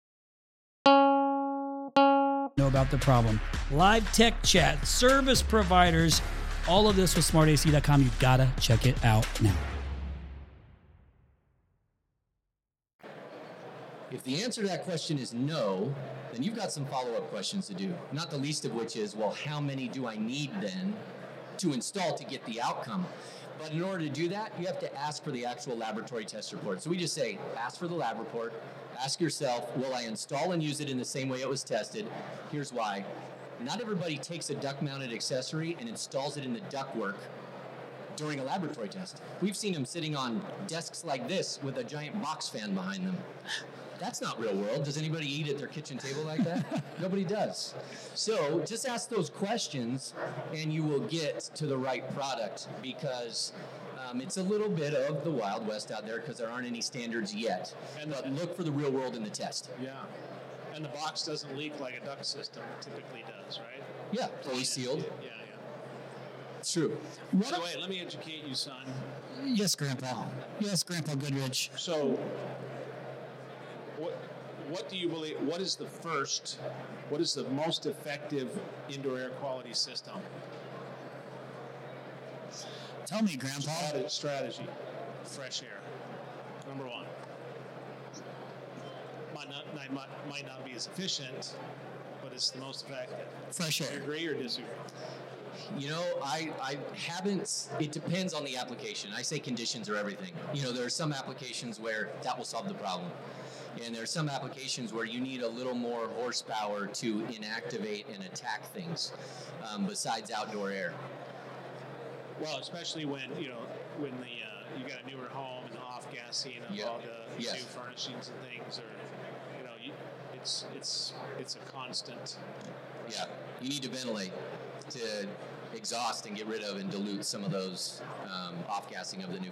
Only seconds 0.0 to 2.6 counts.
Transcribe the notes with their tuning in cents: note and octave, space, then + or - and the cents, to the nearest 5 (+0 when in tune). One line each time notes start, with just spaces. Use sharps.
C#4 -5
C#4 -5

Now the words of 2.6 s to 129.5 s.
know about the problem live tech chat service providers all of this with smartac.com. You gotta check it out now. If the answer to that question is no, then you've got some follow up questions to do. Not the least of which is, well, how many do I need then to install to get the outcome? But in order to do that, you have to ask for the actual laboratory test report. So we just say, ask for the lab report. Ask yourself, will I install and use it in the same way it was tested? Here's why. Not everybody takes a duct mounted accessory and installs it in the ductwork during a laboratory test. We've seen them sitting on desks like this with a giant box fan behind them. That's not real world. Does anybody eat at their kitchen table like that? Nobody does. So just ask those questions and you will get to the right product because um, it's a little bit of the Wild West out there because there aren't any standards yet. And- but look for the real world in the test. Yeah. And the box doesn't leak like a duct system typically does, right? Yeah, fully sealed. Yeah, yeah. It's true. By the way, let me educate you, son. Yes, Grandpa. Yes, Grandpa Goodrich. So, what what do you believe? What is the first? What is the most effective indoor air quality system? Tell me, Grandpa. Strate- Strategy: fresh air. Number one. Might not, might might not be as efficient, but it's the most effective. Fresh Do you air. agree or disagree? You know, I, I haven't, it depends on the application. I say conditions are everything. You know, there are some applications where that will solve the problem. And there are some applications where you need a little more horsepower to inactivate and attack things um, besides outdoor air. Well, especially when, you know, when the uh, you got a newer home and the off gassing of Yep. all the Yes. new furnishings and things, or you know, you, it's it's it's a constant. Yeah, you need to ventilate to exhaust and get rid of and dilute some of those um, off-gassing of the new